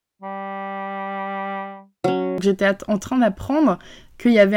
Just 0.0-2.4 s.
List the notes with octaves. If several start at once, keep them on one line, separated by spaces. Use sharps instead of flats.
G3
F#3 C#4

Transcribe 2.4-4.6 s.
que j'étais en train d'apprendre qu'il y avait